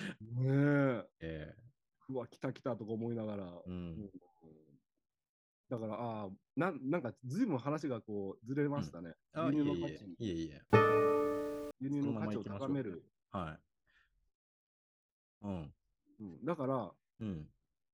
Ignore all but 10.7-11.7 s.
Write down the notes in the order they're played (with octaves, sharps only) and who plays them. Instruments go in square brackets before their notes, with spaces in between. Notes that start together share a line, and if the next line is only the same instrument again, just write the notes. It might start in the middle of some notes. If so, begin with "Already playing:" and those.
[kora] D4 A4 D#5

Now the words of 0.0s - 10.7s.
ねえ、えうわ、来た来たとか思いながら、えうんだから、ああ、なんなんかずいぶん話がこうずれましたね。あ、い輸入の価値、いえいえ。